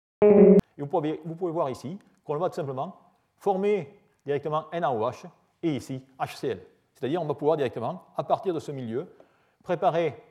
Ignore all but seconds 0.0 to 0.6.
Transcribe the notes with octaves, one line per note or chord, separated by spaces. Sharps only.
G#3
G3
F#3 G#3